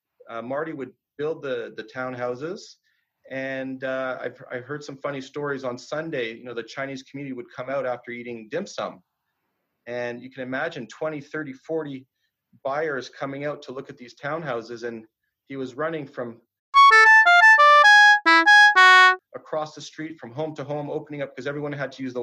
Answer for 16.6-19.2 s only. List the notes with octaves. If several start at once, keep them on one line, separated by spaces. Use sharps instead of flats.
C#6
A4
A5
F5
A5
D5
G#5
E4
G#5
F#4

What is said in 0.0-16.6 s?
uh, marty would build the the townhouses and uh, I've, I've heard some funny stories on Sunday. You know, the Chinese community would come out after eating dim sum. And you can imagine 20, 30, 40 buyers coming out to look at these townhouses. And he was running from